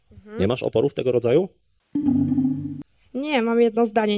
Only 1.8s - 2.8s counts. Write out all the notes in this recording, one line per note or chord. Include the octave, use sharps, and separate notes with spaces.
D4
G2 D3 B3 C#4
C4 D4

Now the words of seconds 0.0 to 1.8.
Mhm. Nie masz oporów tego rodzaju?